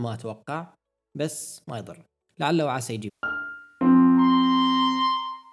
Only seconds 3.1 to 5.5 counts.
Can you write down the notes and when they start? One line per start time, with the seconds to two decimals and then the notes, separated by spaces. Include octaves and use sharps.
3.23 F6
3.81 F3 C4
4.17 A#5 C6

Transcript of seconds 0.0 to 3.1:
مما أتوقع بس ما يضر. لعل وعسى يجي